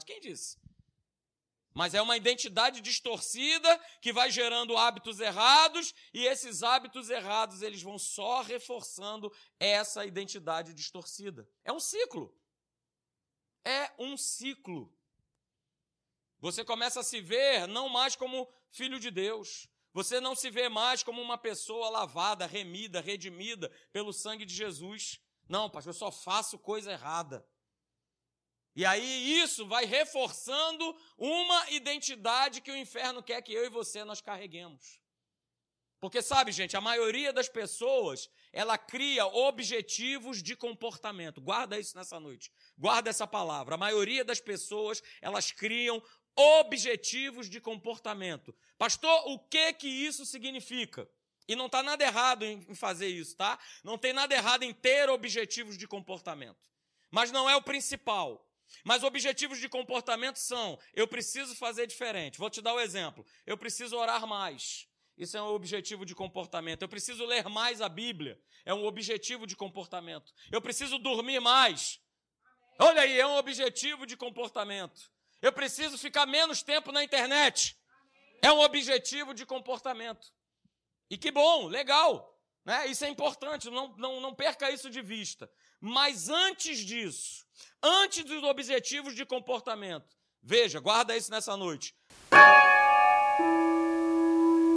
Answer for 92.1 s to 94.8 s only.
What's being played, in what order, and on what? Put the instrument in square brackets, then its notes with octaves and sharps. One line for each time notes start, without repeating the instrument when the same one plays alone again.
[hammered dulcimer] C#5 D5 G#5 [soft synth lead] F#5
[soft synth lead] E4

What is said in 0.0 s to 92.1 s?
Quem disse? Mas é uma identidade distorcida que vai gerando hábitos errados e esses hábitos errados eles vão só reforçando essa identidade distorcida. É um ciclo. É um ciclo. Você começa a se ver não mais como filho de Deus. Você não se vê mais como uma pessoa lavada, remida, redimida pelo sangue de Jesus. Não, pastor, eu só faço coisa errada. E aí isso vai reforçando uma identidade que o inferno quer que eu e você nós carreguemos. Porque sabe, gente, a maioria das pessoas, ela cria objetivos de comportamento. Guarda isso nessa noite. Guarda essa palavra. A maioria das pessoas, elas criam objetivos de comportamento. Pastor, o que que isso significa? E não está nada errado em fazer isso, tá? Não tem nada errado em ter objetivos de comportamento. Mas não é o principal. Mas objetivos de comportamento são: eu preciso fazer diferente. Vou te dar o um exemplo. Eu preciso orar mais. Isso é um objetivo de comportamento. Eu preciso ler mais a Bíblia. É um objetivo de comportamento. Eu preciso dormir mais. Olha aí, é um objetivo de comportamento. Eu preciso ficar menos tempo na internet. É um objetivo de comportamento. E que bom, legal. Né? Isso é importante, não, não, não perca isso de vista. Mas antes disso, antes dos objetivos de comportamento, veja, guarda isso nessa noite.